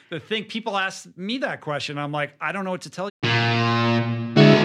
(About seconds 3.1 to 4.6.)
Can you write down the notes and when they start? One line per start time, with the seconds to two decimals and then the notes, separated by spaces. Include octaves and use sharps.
3.24 A#2
4.37 D3 G#3 E4 F#4 A4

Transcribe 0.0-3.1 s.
The thing people ask me that question, I'm like, I don't know what to tell